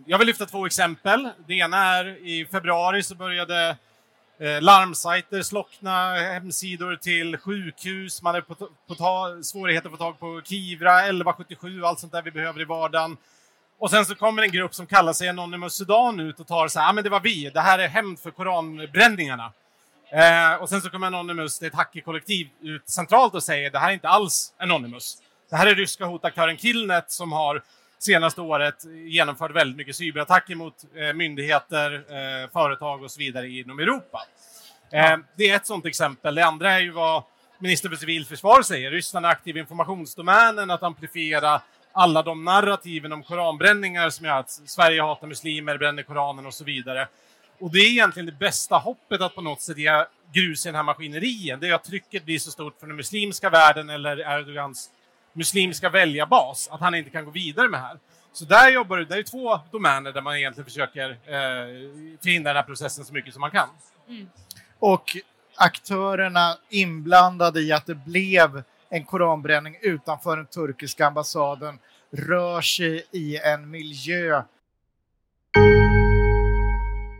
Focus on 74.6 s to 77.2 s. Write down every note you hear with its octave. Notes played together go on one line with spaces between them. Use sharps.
G1 G#2 G#4 A#5 G6 C#7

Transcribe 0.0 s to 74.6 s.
jag vill lyfta två exempel. Det ena är i februari så började eh, larmsajter slockna, hemsidor till sjukhus, man hade svårigheter att få tag på Kivra, 1177, allt sånt där vi behöver i vardagen. Och sen så kommer en grupp som kallar sig Anonymous Sudan ut och tar så här, ah, men det var vi, det här är hämnd för koranbränningarna. Eh, och sen så kommer Anonymous, det är ett hackerkollektiv, ut centralt och säger det här är inte alls Anonymous. Det här är ryska hotaktören Killnet som har senaste året genomfört väldigt mycket cyberattacker mot eh, myndigheter, eh, företag och så vidare inom Europa. Eh, det är ett sådant exempel. Det andra är ju vad minister för civilförsvar säger. Ryssland är aktiv i informationsdomänen, att amplifiera alla de narrativen om koranbränningar som gör att Sverige hatar muslimer, bränner koranen och så vidare. Och det är egentligen det bästa hoppet att på något sätt ge grus i den här maskineriet. Det är att trycket blir så stort från den muslimska världen eller Erdogans muslimska väljarbas att han inte kan gå vidare med det här. Så där jobbar du, det är två domäner där man egentligen försöker eh, förhindra den här processen så mycket som man kan. Mm. Och aktörerna inblandade i att det blev en koranbränning utanför den turkiska ambassaden rör sig i en miljö